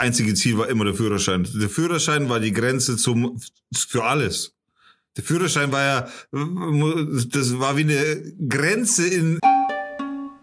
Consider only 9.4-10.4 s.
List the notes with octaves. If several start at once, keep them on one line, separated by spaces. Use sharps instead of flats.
C#4 G5 G#5
D5
C#4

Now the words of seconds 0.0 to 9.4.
einzige Ziel war immer der Führerschein. Der Führerschein war die Grenze zum, für alles. Der Führerschein war ja, das war wie eine Grenze in,